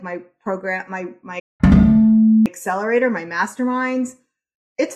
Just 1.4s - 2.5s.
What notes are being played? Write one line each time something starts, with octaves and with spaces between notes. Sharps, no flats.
G#3
A3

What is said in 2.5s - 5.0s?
accelerator, my masterminds, it's